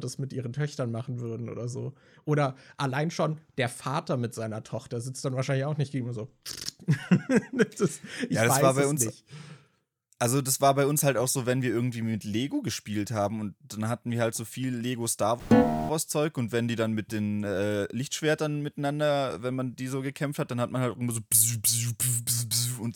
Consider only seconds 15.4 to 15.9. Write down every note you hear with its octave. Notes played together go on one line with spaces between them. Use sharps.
D#2 B3 C#4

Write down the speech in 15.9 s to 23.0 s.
Wars Zeug und wenn die dann mit den äh, Lichtschwertern miteinander, wenn man die so gekämpft hat, dann hat man halt immer so und